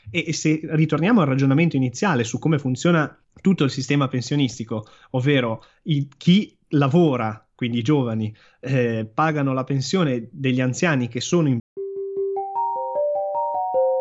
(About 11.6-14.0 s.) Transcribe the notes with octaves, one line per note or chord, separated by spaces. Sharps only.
G4
G4
G4
G5
A#5
C5
D5
G5
A#5
F#5
C5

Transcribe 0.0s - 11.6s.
E, e se ritorniamo al ragionamento iniziale su come funziona tutto il sistema pensionistico, ovvero i, chi lavora, quindi i giovani, eh, pagano la pensione degli anziani che sono in